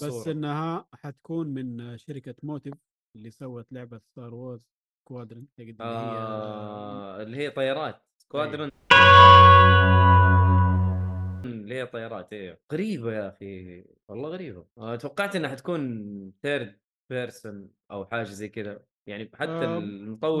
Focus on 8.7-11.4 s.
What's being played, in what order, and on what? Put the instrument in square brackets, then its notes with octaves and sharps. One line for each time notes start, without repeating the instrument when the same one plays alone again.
[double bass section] F#2 [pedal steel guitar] B4 C#5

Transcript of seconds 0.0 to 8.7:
الصورة. إنها حتكون من شركة Motive اللي سوت لعبة Star Wars Squadrons اللي هي آه اللي هي طيارات. Squadrons